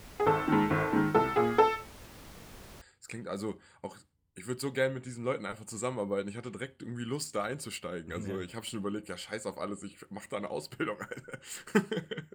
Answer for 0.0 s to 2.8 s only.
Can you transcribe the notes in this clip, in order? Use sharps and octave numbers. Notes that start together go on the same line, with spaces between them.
G#4
G#1 A4
G#2 D#3
G#1
G#2 D#3
C2 A4
A#2 G#4
A4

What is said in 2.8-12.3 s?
Es klingt also auch. Ich würde so gern mit diesen Leuten einfach zusammenarbeiten. Ich hatte direkt irgendwie Lust, da einzusteigen. Also Ja. ich habe schon überlegt, ja, scheiß auf alles, ich mache da eine Ausbildung, Alter.